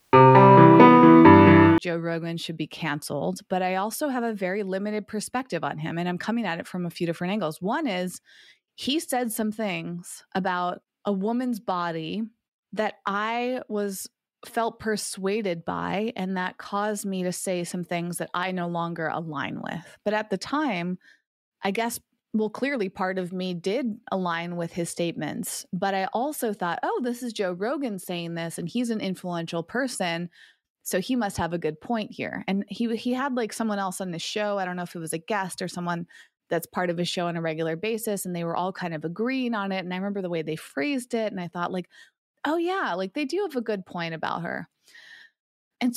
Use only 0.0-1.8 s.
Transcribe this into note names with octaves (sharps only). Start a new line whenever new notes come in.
C3
G3
E3
B3
E3
G2
E3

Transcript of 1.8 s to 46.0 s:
Joe Rogan should be canceled, but I also have a very limited perspective on him and I'm coming at it from a few different angles. One is he said some things about a woman's body that I was felt persuaded by and that caused me to say some things that I no longer align with. But at the time, I guess well clearly part of me did align with his statements, but I also thought, "Oh, this is Joe Rogan saying this and he's an influential person." So he must have a good point here. And he he had like someone else on the show, I don't know if it was a guest or someone that's part of his show on a regular basis and they were all kind of agreeing on it and I remember the way they phrased it and I thought like, oh, yeah, like they do have a good point about her. And